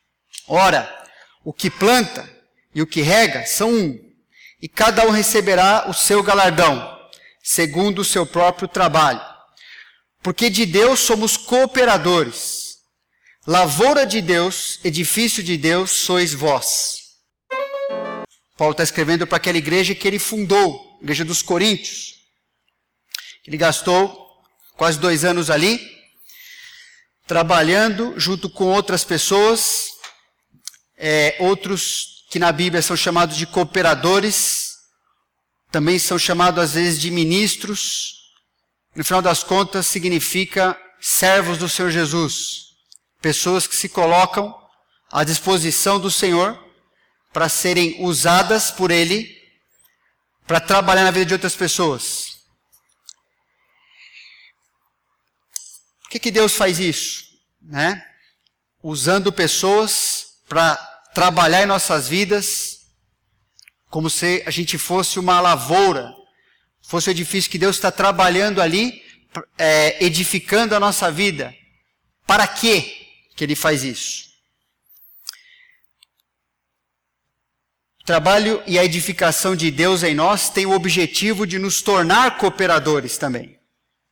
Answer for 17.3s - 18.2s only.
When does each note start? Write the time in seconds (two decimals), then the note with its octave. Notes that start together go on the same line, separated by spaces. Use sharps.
17.51 C5
17.59 C#5
17.74 C#5
17.89 C#3 F3 A3 C4 C#5
18.04 D5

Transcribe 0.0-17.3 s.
Ora, o que planta e o que rega são um, e cada um receberá o seu galardão segundo o seu próprio trabalho. Porque de Deus somos cooperadores. Lavoura de Deus, edifício de Deus, sois vós.